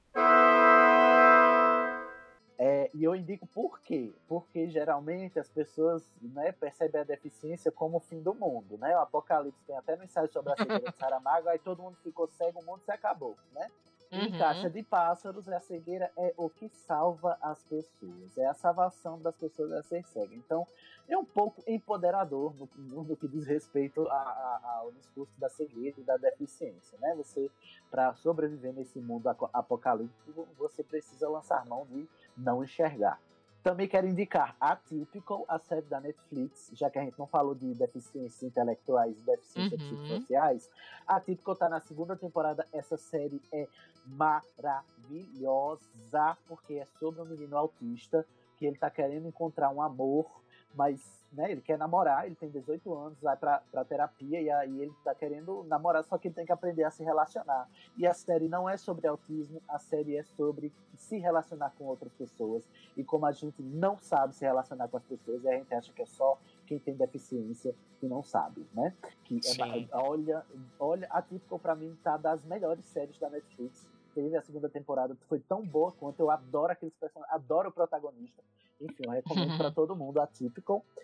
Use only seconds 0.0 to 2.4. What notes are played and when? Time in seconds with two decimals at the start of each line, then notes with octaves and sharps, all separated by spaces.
0.16 B3 E4 A4 B4 C5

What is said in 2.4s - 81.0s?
É, e eu indico por quê? Porque geralmente as pessoas né, percebem a deficiência como o fim do mundo, né? O Apocalipse tem até no ensaio sobre a cegueira de Saramago, aí todo mundo ficou cego, o mundo se acabou, né? Em Uhum. Caixa de Pássaros, a cegueira é o que salva as pessoas. É a salvação das pessoas a ser cega. Então, é um pouco empoderador no, no- que diz respeito a- a- ao discurso da cegueira e da deficiência. Né? Você, para sobreviver nesse mundo apocalíptico, você precisa lançar mão de não enxergar. Também quero indicar Atypical, a série da Netflix, já que a gente não falou de deficiências intelectuais e deficiências Uhum. psicossociais. Atypical tá na segunda temporada. Essa série é maravilhosa, porque é sobre um menino autista que ele tá querendo encontrar um amor, mas né, ele quer namorar, ele tem 18 anos, vai pra, pra terapia e aí ele tá querendo namorar, só que ele tem que aprender a se relacionar. E a série não é sobre autismo, a série é sobre se relacionar com outras pessoas. E como a gente não sabe se relacionar com as pessoas, e a gente acha que é só quem tem deficiência que não sabe, né? Que é olha, olha, a Typical pra mim tá das melhores séries da Netflix. Teve a segunda temporada, foi tão boa quanto eu adoro aqueles personagens, adoro o protagonista. Enfim, eu recomendo pra todo mundo a Typical.